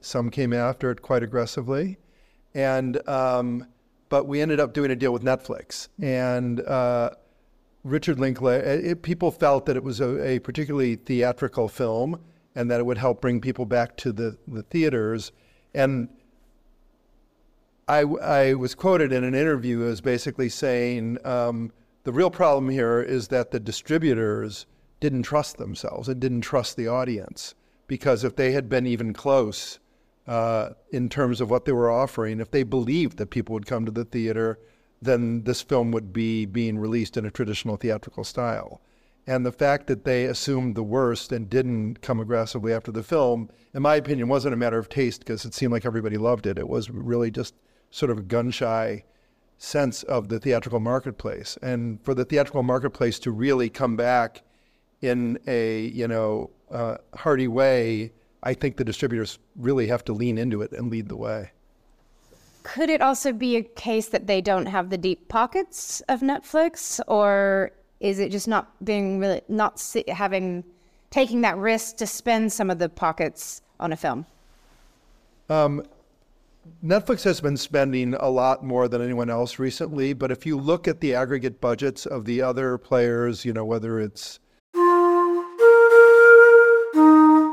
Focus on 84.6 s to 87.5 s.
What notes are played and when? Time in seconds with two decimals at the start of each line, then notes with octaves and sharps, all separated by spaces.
84.75 F4
85.59 A#4
85.90 A#4
86.94 D#4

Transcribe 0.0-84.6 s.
Some came after it quite aggressively, and um, but we ended up doing a deal with Netflix and. Uh, Richard Linklater, people felt that it was a, a, particularly theatrical film and that it would help bring people back to the, the theaters. And I, I was quoted in an interview as basically saying um, the real problem here is that the distributors didn't trust themselves and didn't trust the audience because if they had been even close uh, in terms of what they were offering, if they believed that people would come to the theater, then this film would be being released in a traditional theatrical style. And the fact that they assumed the worst and didn't come aggressively after the film, in my opinion, wasn't a matter of taste because it seemed like everybody loved it. It was really just sort of a gun shy sense of the theatrical marketplace. And for the theatrical marketplace to really come back in a, you know, uh, hearty way, I think the distributors really have to lean into it and lead the way. Could it also be a case that they don't have the deep pockets of Netflix, or is it just not being really not having taking that risk to spend some of the pockets on a film? Um, Netflix has been spending a lot more than anyone else recently, but if you look at the aggregate budgets of the other players, you know, whether it's